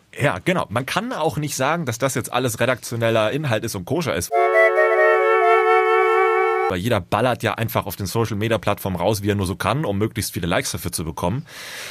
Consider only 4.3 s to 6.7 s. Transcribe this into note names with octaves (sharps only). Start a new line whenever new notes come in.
F#4 A4 C#5 F5
E5
D#5
E5
D#5
C#5
F5
G5
F#5
F#5
F#5
G5